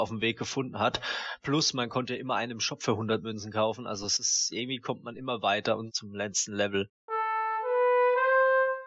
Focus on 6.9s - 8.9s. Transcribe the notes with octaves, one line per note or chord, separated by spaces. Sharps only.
A4
B4
C5